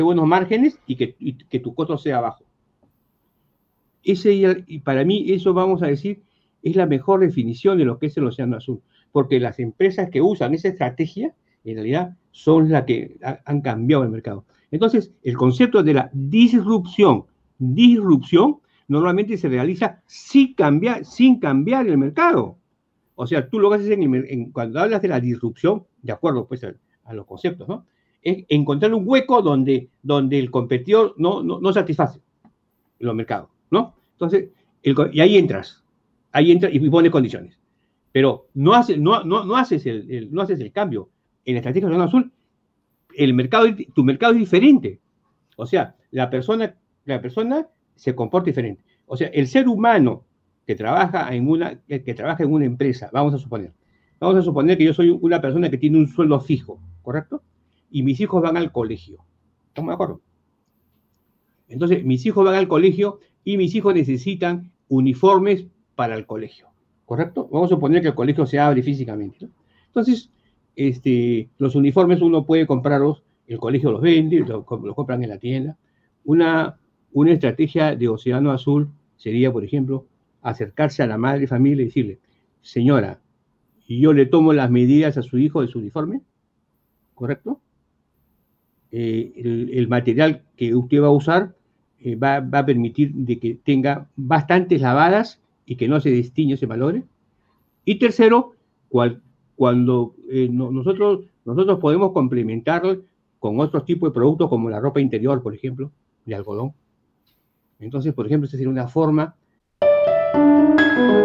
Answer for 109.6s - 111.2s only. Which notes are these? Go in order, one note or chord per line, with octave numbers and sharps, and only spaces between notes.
D5
E5
D4
D#4
G#6
B3
G#3